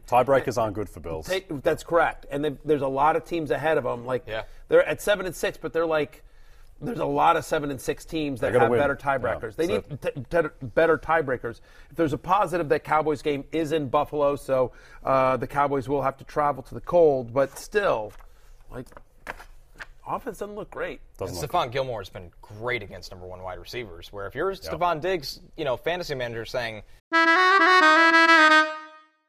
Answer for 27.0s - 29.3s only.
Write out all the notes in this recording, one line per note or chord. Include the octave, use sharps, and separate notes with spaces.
E4
E4
F#4
G4
E4
F#4
D#4
E4
E4
E4
D#4
D#4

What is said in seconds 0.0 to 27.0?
Tiebreakers aren't good for Bills. Take, that's correct, and they, there's a lot of teams ahead of them. Like Yeah. they're at seven and six, but they're like there's a lot of seven and six teams that have win. better tiebreakers. Yeah, they so- need t- t- better tiebreakers. If there's a positive, that Cowboys game is in Buffalo, so uh, the Cowboys will have to travel to the cold. But still, like offense doesn't look great. Doesn't And look Stephon Gilmore has been great against number one wide receivers. Where if you're Stefon Diggs, you know, fantasy manager saying,